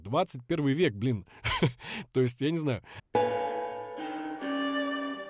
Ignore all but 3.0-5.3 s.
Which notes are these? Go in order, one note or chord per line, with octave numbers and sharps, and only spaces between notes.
A4 B4 C#5 F5 G#5
D3 D#4 G5
G3 C#4 G4 D5